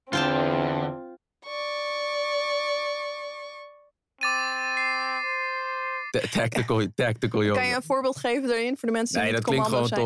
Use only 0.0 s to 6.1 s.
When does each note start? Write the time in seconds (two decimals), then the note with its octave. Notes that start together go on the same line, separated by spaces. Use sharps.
0.13 E2 D3 C4 F4 G5 A5
1.46 D5 C#6
4.21 C4 D6 A6 D#7
4.77 C7
5.24 C5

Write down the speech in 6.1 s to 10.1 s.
Ta- Tactical, tactical yoga. Kan je een voorbeeld geven daarin voor de mensen die Nee, dat klinkt gewoon commando